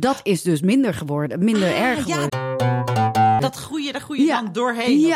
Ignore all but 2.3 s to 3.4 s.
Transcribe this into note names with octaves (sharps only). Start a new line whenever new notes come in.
C3
B2
B2
A2
A2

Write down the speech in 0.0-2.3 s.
Dat is dus minder geworden, minder erg Ah, ja, geworden.